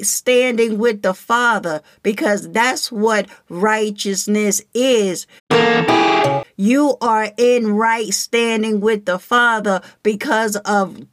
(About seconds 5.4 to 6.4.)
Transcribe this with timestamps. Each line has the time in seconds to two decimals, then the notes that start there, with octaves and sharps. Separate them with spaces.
5.51 E2 A#3 A4 A#4
5.88 E4 G4 G#4
6.24 C#3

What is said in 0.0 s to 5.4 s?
standing with the Father, because that's what righteousness is.